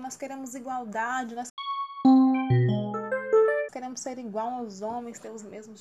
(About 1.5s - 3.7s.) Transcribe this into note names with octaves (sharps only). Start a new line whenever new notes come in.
C#6
C4
G5
B2
G#3
A4
C5
A4
D5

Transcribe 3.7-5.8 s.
queremos ser igual aos homens, ter os mesmos